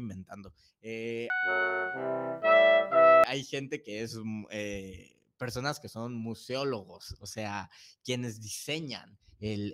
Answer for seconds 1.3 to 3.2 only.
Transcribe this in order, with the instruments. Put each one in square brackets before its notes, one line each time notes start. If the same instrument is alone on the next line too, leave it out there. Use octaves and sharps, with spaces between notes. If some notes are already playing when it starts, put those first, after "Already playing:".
Already playing: [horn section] F#5
F#2 F#3 A3
C3 E3 G3
A2 G3 E5
C3 E3 E5